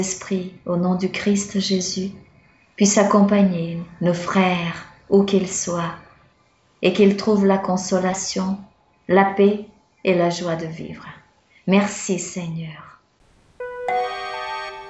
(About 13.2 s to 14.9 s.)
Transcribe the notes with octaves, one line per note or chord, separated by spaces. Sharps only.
B4
G4 D#5 F#5 C#6
A5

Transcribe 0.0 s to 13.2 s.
esprits, au nom du Christ Jésus, puissent accompagner nos frères où qu'ils soient, et qu'ils trouvent la consolation, la paix et la joie de vivre. Merci Seigneur,